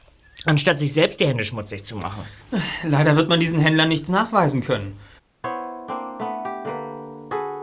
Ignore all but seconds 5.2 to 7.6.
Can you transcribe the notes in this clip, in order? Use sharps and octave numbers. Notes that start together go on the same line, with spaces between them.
B3 E4 C5 C#5
A#3 C4 D4
A3 B3 E5
G4
D3 A#3 B4
F#4 G#4 A4 B4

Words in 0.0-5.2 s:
anstatt sich selbst die Hände schmutzig zu machen. Leider wird man diesen Händlern nichts nachweisen können.